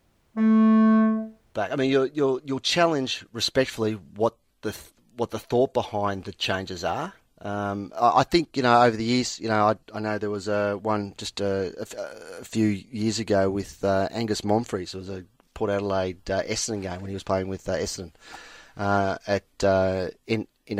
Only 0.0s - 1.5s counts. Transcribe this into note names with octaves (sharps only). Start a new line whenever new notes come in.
A3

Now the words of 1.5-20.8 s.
back. I mean, you'll you'll you'll challenge respectfully what the th- what the thought behind the changes are. Um, I, think you know over the years, you know, I, I know there was a one just a few years ago with uh, Angus Monfries. It was a Port Adelaide uh, Essendon game when he was playing with uh, Essendon uh, at uh, in in